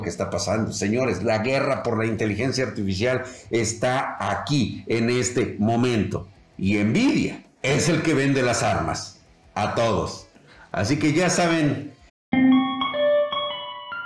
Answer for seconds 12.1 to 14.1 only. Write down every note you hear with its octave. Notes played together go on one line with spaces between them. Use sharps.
C4
C#6
C#6
D5
C#6
B5
F6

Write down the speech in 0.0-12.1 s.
que está pasando. Señores, la guerra por la inteligencia artificial está aquí, en este momento. Y Nvidia es el que vende las armas a todos. Así que ya saben